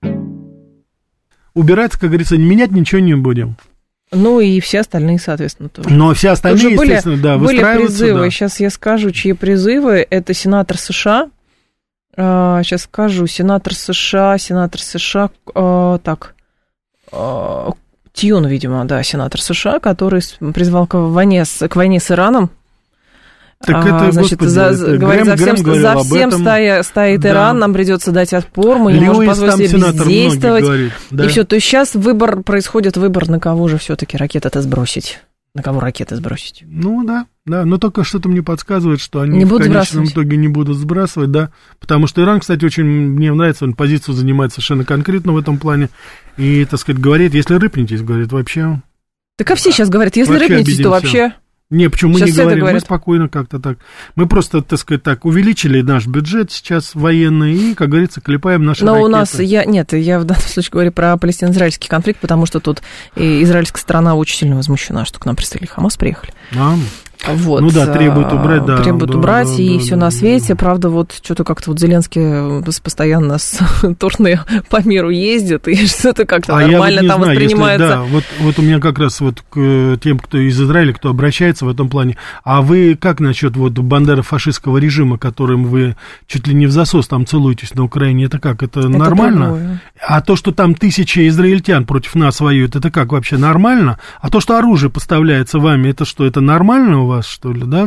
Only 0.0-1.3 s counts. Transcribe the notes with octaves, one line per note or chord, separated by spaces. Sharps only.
G2 D#3 G3 A3 C#4